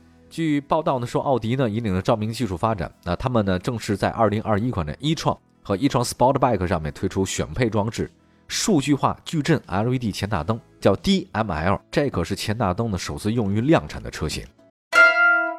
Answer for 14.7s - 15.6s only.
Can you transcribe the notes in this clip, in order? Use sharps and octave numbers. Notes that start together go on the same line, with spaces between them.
E4 F5